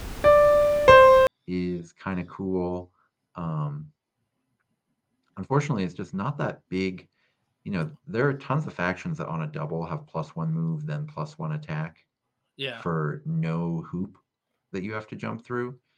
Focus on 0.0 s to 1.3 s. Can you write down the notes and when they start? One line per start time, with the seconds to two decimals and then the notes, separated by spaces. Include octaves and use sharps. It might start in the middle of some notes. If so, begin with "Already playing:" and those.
0.24 D5
0.88 C5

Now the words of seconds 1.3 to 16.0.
is kind of cool. Um, unfortunately, it's just not that big. You know, there are tons of factions that on a double have plus one move, then plus one attack Yeah. for no hoop that you have to jump through.